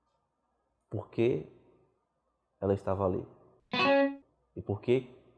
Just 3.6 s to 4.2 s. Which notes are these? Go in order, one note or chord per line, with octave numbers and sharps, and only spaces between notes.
B3
F#4
C#4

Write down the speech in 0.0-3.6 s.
Por que ela estava ali?